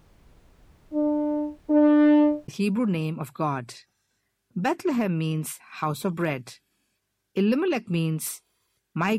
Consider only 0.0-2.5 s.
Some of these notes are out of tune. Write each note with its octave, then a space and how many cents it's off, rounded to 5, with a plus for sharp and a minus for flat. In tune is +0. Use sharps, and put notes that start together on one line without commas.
D4 +25
D4 +25